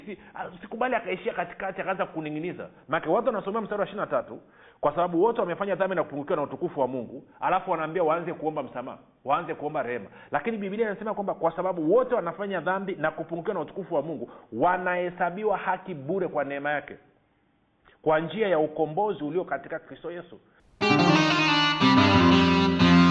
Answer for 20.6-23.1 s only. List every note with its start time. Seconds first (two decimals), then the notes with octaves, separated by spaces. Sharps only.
20.82 G#3 G4
20.90 D3
20.99 F3 G4
21.06 D#3 D4
21.15 D#4
21.30 F4
21.39 D#4
21.48 D4
21.81 C3 G3
21.97 G2 G#3
22.08 G3
22.14 F2
22.20 F3
22.31 G3
22.79 F2 F3